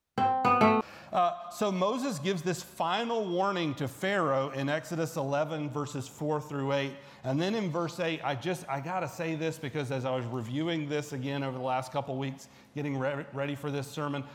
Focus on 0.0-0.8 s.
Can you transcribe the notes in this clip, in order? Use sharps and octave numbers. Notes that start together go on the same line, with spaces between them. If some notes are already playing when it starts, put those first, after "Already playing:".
C4
B3
A3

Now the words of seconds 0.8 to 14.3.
Uh, so Moses gives this final warning to Pharaoh in Exodus 11, verses 4 through 8. And then in verse 8, I just, I got to say this because as I was reviewing this again over the last couple weeks, getting re- ready for this sermon,